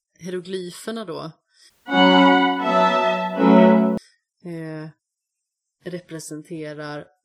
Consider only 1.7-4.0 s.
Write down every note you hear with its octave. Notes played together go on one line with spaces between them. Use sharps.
F#3 C#4 F#5 B5
F#3 B3 E5 A5
F#3 A3 C#4 B4 E5